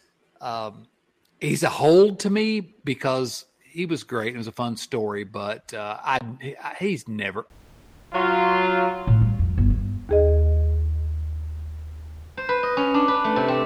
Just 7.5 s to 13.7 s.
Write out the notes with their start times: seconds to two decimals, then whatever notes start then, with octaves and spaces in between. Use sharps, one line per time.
8.13 F#3 F4
9.07 A2
9.21 G3
9.39 F2
9.58 G1
9.70 E2
10.09 D#2 G#4 D#5
12.37 C5
12.49 B4
12.63 D#5
12.77 C#4
12.94 D4
13.08 B4
13.24 A3
13.36 C3
13.48 C4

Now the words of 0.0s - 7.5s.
Um, he's a hold to me because he was great. It was a fun story, but uh, I, he's never.